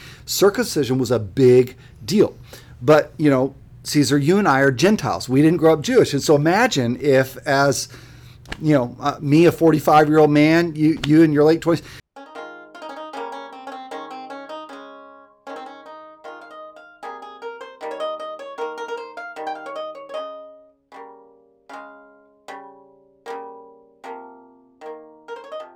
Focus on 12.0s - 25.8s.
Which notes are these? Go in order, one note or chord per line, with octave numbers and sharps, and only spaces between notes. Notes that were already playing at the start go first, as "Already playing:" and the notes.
C#4
D#4
D#3 G#3 F4
F4
D#4
C#4
D#4
C#3 G3 A#3 C#4
C#4
C4
C#4
C4
D#3 G#3 C#4
C4
C#4
D#4
C#3 G#3 C#4
D#3 G#3 C#4
C4
C#4
D#4
D#3 G#3 F4
F5
D#5
F5
C3 G3 A#3 G#4
G#4
A#4
C5
D#3 G3 A#3
C#5
D#5
D#5
C#5
D#3 A#3 A#4
A#4
A#4
C5
F5
D#3 G3
G5
F5
C#5
D#5
C#5
C#5
C#3 G#3 D#5
C#3 G3 A#3
C#3 G#3 F5
C#3 G3
C#3 G3 A#3
C3 F3 A#3
D#3 A#3
A#4
C5
C#5
D#5
C3 F3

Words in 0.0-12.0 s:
circumcision was a big deal. But you know, Caesar, you and I are Gentiles. We didn't grow up Jewish, and so imagine if as you know, uh, me, a 45 year old man, you, you in your late 20s,